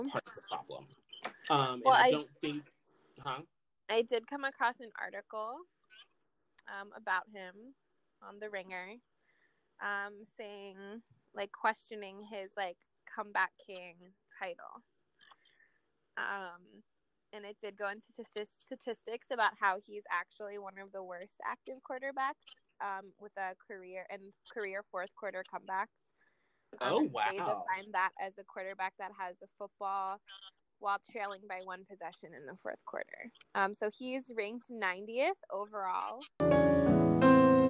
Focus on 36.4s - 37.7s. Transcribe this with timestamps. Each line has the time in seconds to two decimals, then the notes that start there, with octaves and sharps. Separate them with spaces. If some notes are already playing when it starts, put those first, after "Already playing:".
Already playing: E2 C#3 F#3 D4 D5
36.51 C#4 C#5
36.86 A2 E3 G#3 B3
37.22 C4 C5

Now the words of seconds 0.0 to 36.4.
he's part of the problem. Um, Well, and I, I- don't think, huh? I did come across an article um, about him on the Ringer, um, saying like questioning his like comeback king title. Um, and it did go into stati- statistics about how he's actually one of the worst active quarterbacks um, with a career and career fourth quarter comebacks. Um, Oh, wow. They define that as a quarterback that has a football while trailing by one possession in the fourth quarter. Um, so he's ranked 90th overall